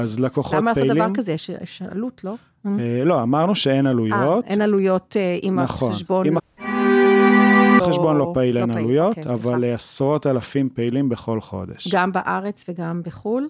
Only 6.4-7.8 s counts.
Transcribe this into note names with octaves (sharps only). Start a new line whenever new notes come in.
G#3 B3 G4